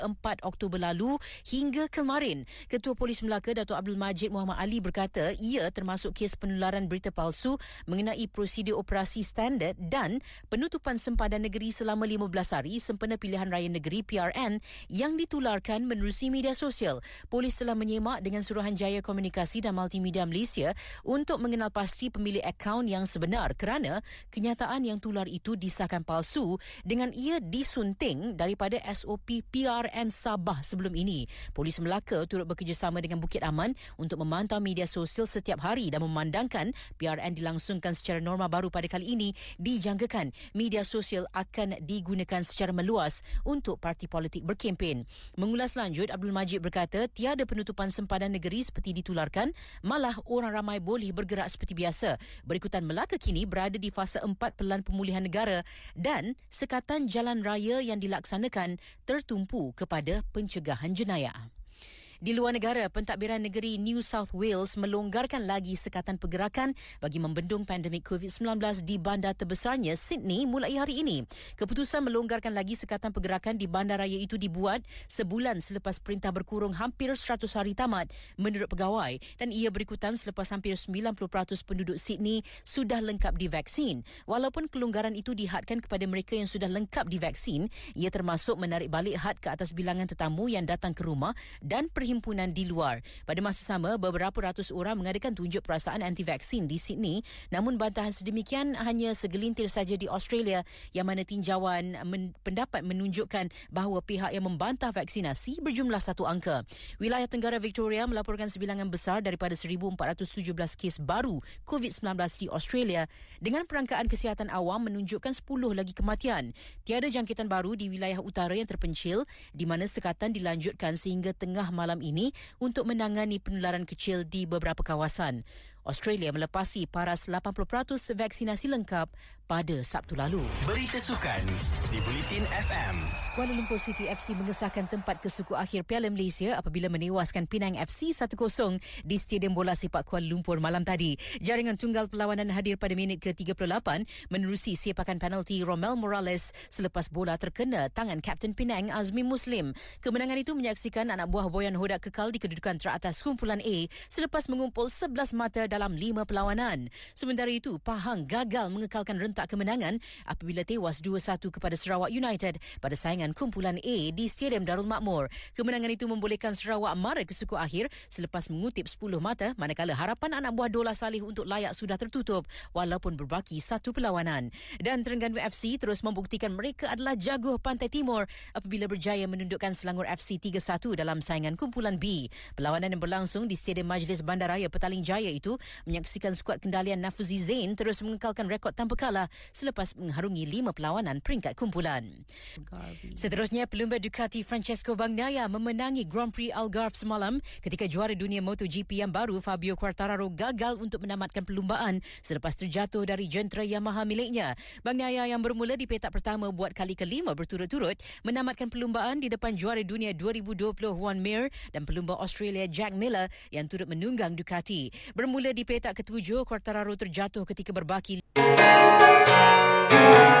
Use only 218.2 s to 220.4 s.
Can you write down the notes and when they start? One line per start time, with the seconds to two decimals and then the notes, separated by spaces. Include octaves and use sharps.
218.36 C#3 A#3
218.57 G#3 D#4 F4 D5
218.99 G#4 D5 F#5
219.26 F#3 A#4 C5 D5
219.90 G3 A3 C4 C#4
220.12 D3 B3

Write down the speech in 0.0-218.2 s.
4 Oktober lalu hingga kemarin. Ketua Polis Melaka Datuk Abdul Majid Muhammad Ali berkata ia termasuk kes penularan berita palsu mengenai prosedur operasi standard dan penutupan sempadan negeri selama 15 hari sempena pilihan raya negeri PRN yang ditularkan menerusi media sosial. Polis telah menyemak dengan Suruhanjaya Komunikasi dan Multimedia Malaysia untuk mengenal pasti pemilik akaun yang sebenar kerana kenyataan yang tular itu disahkan palsu dengan ia disunting daripada SOP PRN Sabah sebelum ini. Polis Melaka turut bekerjasama dengan Bukit Aman untuk memantau media sosial setiap hari dan memandangkan PRN dilangsungkan secara norma baru pada kali ini dijangkakan media sosial akan digunakan secara meluas untuk parti politik berkempen. Mengulas lanjut, Abdul Majid berkata tiada penutupan sempadan negeri seperti ditularkan, malah orang ramai boleh bergerak seperti biasa. Berikutan Melaka kini berada di fasa empat pelan pemulihan negara dan sekatan jalan raya yang dilaksanakan tertumpu kepada pencegahan jenayah. Di luar negara, pentadbiran negeri New South Wales melonggarkan lagi sekatan pergerakan bagi membendung pandemik COVID-19 di bandar terbesarnya Sydney mulai hari ini. Keputusan melonggarkan lagi sekatan pergerakan di bandaraya itu dibuat sebulan selepas perintah berkurung hampir 100 hari tamat menurut pegawai dan ia berikutan selepas hampir 90% penduduk Sydney sudah lengkap divaksin. Walaupun kelonggaran itu dihadkan kepada mereka yang sudah lengkap divaksin, ia termasuk menarik balik had ke atas bilangan tetamu yang datang ke rumah dan perhimpunan di luar. Pada masa sama, beberapa ratus orang mengadakan tunjuk perasaan anti-vaksin di Sydney namun bantahan sedemikian hanya segelintir saja di Australia yang mana tinjauan men- pendapat menunjukkan bahawa pihak yang membantah vaksinasi berjumlah satu angka. Wilayah Tenggara Victoria melaporkan sebilangan besar daripada 1,417 kes baru COVID-19 di Australia dengan perangkaan kesihatan awam menunjukkan 10 lagi kematian. Tiada jangkitan baru di wilayah utara yang terpencil di mana sekatan dilanjutkan sehingga tengah malam ini untuk menangani penularan kecil di beberapa kawasan. Australia melepasi paras 80% vaksinasi lengkap pada Sabtu lalu. Berita sukan di Bulletin FM. Kuala Lumpur City FC mengesahkan tempat kesuku akhir Piala Malaysia apabila menewaskan Penang FC 1-0 di Stadium Bola Sepak Kuala Lumpur malam tadi. Jaringan tunggal perlawanan hadir pada minit ke-38 menerusi sepakan penalti Romel Morales selepas bola terkena tangan Kapten Penang Azmi Muslim. Kemenangan itu menyaksikan anak buah Boyan Hodak kekal di kedudukan teratas kumpulan A selepas mengumpul 11 mata dalam 5 perlawanan. Sementara itu, Pahang gagal mengekalkan rentak kemenangan apabila tewas 2-1 kepada Sarawak United pada saingan kumpulan A di Stadium Darul Makmur. Kemenangan itu membolehkan Sarawak mara ke suku akhir selepas mengutip 10 mata manakala harapan anak buah Dola Salih untuk layak sudah tertutup walaupun berbaki satu perlawanan. Dan Terengganu FC terus membuktikan mereka adalah jago Pantai Timur apabila berjaya menundukkan Selangor FC 3-1 dalam saingan kumpulan B. Perlawanan yang berlangsung di Stadium Majlis Bandaraya Petaling Jaya itu menyaksikan skuad kendalian Nafuzi Zain terus mengekalkan rekod tanpa kalah selepas mengharungi lima perlawanan peringkat kumpulan. Seterusnya, pelumba Ducati Francesco Bagnaia memenangi Grand Prix Algarve semalam ketika juara dunia MotoGP yang baru Fabio Quartararo gagal untuk menamatkan perlumbaan selepas terjatuh dari jentera Yamaha miliknya. Bagnaia yang bermula di petak pertama buat kali kelima berturut-turut menamatkan perlumbaan di depan juara dunia 2020 Juan Mir dan pelumba Australia Jack Miller yang turut menunggang Ducati. Bermula di petak ketujuh, Quartararo terjatuh ketika berbaki